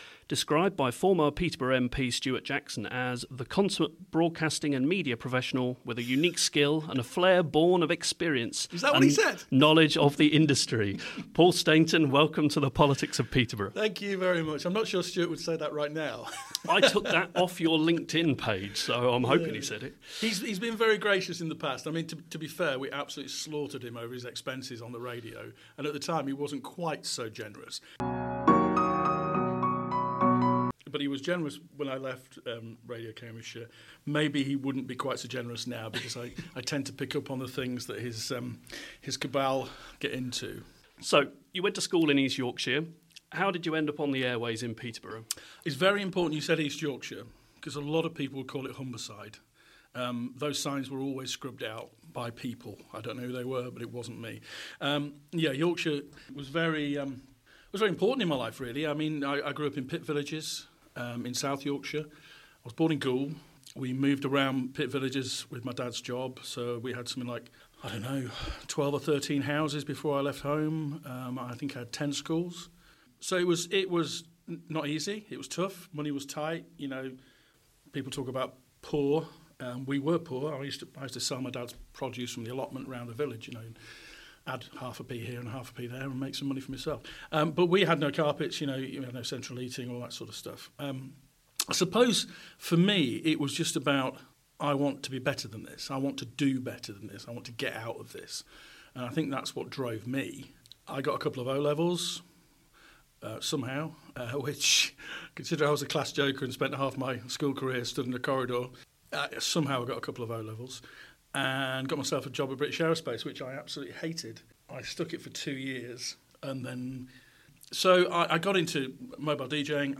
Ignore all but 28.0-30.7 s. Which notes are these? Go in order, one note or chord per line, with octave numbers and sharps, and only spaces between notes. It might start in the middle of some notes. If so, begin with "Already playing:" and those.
Already playing: C#2 B2 F#3 G#5
D#2 D#3 F#3 C#6
D#6
D#6
B1 B2 F#3 D#6
C#6
B5
B1 B2 F#3 C#6
B5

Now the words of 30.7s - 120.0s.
but he was generous when I left um, Radio Cambridgeshire. Maybe he wouldn't be quite so generous now because I, I tend to pick up on the things that his um, his cabal get into. So you went to school in East Yorkshire. How did you end up on the airways in Peterborough? It's very important you said East Yorkshire because a lot of people would call it Humberside. Um, those signs were always scrubbed out by people. I don't know who they were, but it wasn't me. Um, yeah, Yorkshire was very um, was very important in my life, really. I mean, I, I grew up in pit villages um, in South Yorkshire. I was born in Goole. We moved around pit villages with my dad's job, so we had something like I don't know, 12 or 13 houses before I left home. Um, I think I had 10 schools. So it was it was not easy. It was tough. Money was tight. You know, people talk about poor. Um, we were poor. I used to I used to sell my dad's produce from the allotment around the village. You know, add half a pea here and half a pea there and make some money for myself. Um, but we had no carpets, you know, you had no central heating, all that sort of stuff. Um, I suppose for me, it was just about I want to be better than this. I want to do better than this. I want to get out of this. And I think that's what drove me. I got a couple of O levels. Uh, somehow, uh, which, considering I was a class joker and spent half my school career stood in the corridor, uh, somehow I got a couple of O levels and got myself a job at British Aerospace, which I absolutely hated. I stuck it for two years, and then so I, I got into mobile DJing.